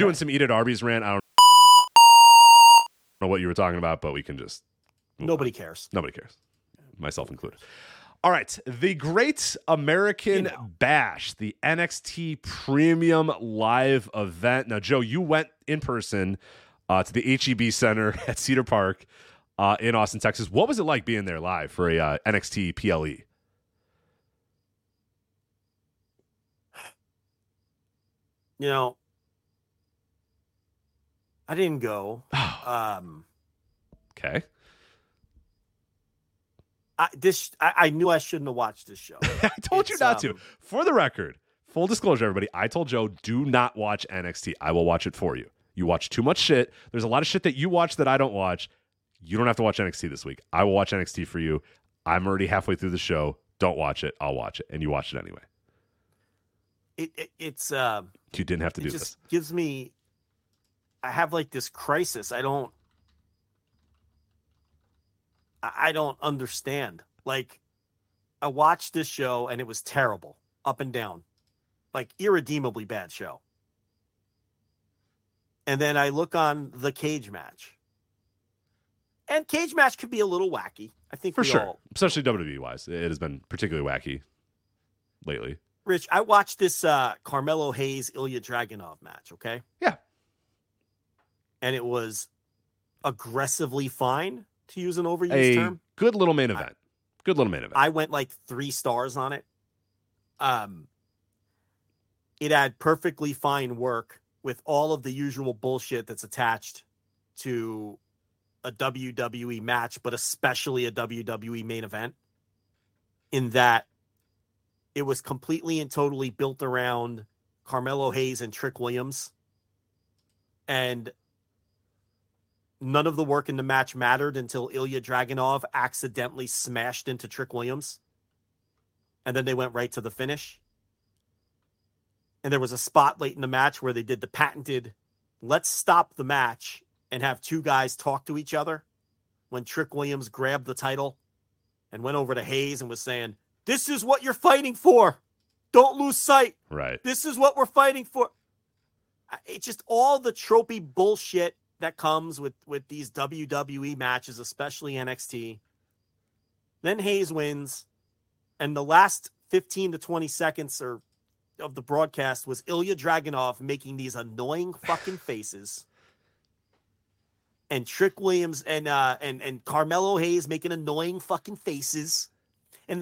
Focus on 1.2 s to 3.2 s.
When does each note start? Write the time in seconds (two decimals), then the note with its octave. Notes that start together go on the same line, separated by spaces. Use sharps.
1.38 B5
1.96 A#5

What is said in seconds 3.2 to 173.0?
know what you were talking about, but we can just Nobody cares. Nobody cares, myself included. All right, the Great American you know. Bash, the NXT Premium Live event. Now, Joe, you went in person uh, to the HEB Center at Cedar Park uh, in Austin, Texas. What was it like being there live for a uh, NXT PLE? You know, I didn't go. um, okay. I, this I, I knew I shouldn't have watched this show. I told you It's, not to. um, For the record, full disclosure, everybody, I told Joe, do not watch NXT. I will watch it for you. You watch too much shit. There's a lot of shit that you watch that I don't watch. You don't have to watch NXT this week. I will watch NXT for you. I'm already halfway through the show. Don't watch it. I'll watch it. And you watch it anyway. It, it it's um You didn't have to it do just this. gives me I have like this crisis. I don't I don't understand. Like I watched this show and it was terrible, up and down. Like irredeemably bad show. And then I look on the cage match. And cage match could be a little wacky. I think For sure. all Especially WWE wise. It has been particularly wacky lately. Rich, I watched this uh Carmelo Hayes Ilja Dragunov match, okay? Yeah. And it was aggressively fine, to use an overused A term. good little main event. Good little main event. I went like three stars on it. Um it had perfectly fine work with all of the usual bullshit that's attached to a WWE match, but especially a WWE main event. In that it was completely and totally built around Carmelo Hayes and Trick Williams. And none of the work in the match mattered until Ilja Dragunov accidentally smashed into Trick Williams. And then they went right to the finish. And there was a spot late in the match where they did the patented let's stop the match and have two guys talk to each other when Trick Williams grabbed the title and went over to Hayes and was saying, This is what you're fighting for. Don't lose sight. right. This is what we're fighting for. It's just all the tropey bullshit that comes with with these WWE matches, especially NXT. Then Hayes wins, and the last 15 to 20 seconds or of the broadcast was Ilja Dragunov making these annoying fucking faces. And Trick Williams and uh and and Carmelo Hayes making annoying fucking faces. And